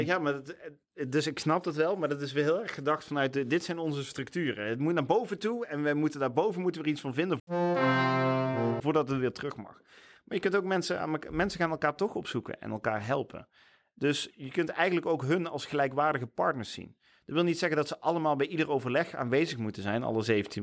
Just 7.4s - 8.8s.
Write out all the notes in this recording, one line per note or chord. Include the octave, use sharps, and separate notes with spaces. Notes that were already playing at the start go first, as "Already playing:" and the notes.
F3
C3 C4
A#2